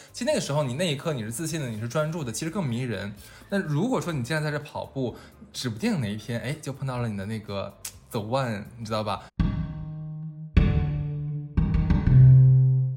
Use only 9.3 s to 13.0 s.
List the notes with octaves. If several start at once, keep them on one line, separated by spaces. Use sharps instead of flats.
D#3
D3
D#3
D#3
D3
C3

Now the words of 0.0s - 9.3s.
其实那个时候你那一刻你是自信的，你是专注的，其实更迷人。那如果说你竟然在这跑步，指不定哪一天哎就碰到了你的那个 the one，你知道吧？